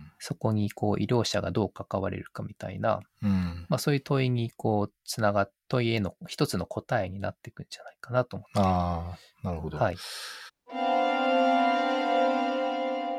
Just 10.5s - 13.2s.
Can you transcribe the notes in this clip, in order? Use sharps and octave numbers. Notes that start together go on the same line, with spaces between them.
B3 C4 D4 F5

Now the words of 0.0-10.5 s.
そこにこう医療者がどう関われるかみたいな、うんまあそういう問いにこう、つなが、問いへの一つの答えになっていくんじゃないかなと思って。ああ、なるほど。はい。